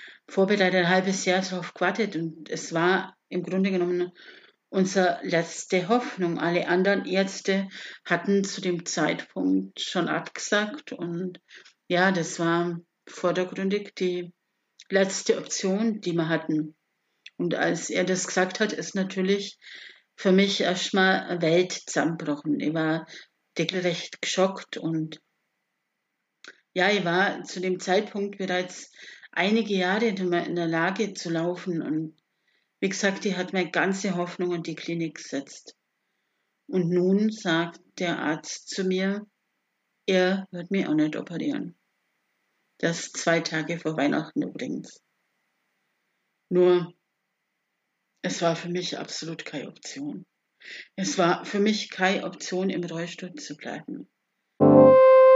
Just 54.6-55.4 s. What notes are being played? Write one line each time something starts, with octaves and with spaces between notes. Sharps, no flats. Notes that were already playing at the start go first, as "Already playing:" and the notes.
Already playing: G2 D3 A3 C4
C5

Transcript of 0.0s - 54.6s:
vorbereitet, ein halbes Jahr darauf gewartet und es war im Grunde genommen unsere letzte Hoffnung. Alle anderen Ärzte hatten zu dem Zeitpunkt schon abgesagt und ja, das war vordergründig die letzte Option, die wir hatten. Und als er das gesagt hat, ist natürlich für mich erstmal Welt zusammengebrochen. Ich war recht geschockt und ja, ich war zu dem Zeitpunkt bereits einige Jahre in der Lage zu laufen und wie gesagt, die hat meine ganze Hoffnung in die Klinik gesetzt. Und nun sagt der Arzt zu mir, er wird mich auch nicht operieren. Das zwei Tage vor Weihnachten übrigens. Nur es war für mich absolut keine Option. Es war für mich keine Option, im Rollstuhl zu bleiben.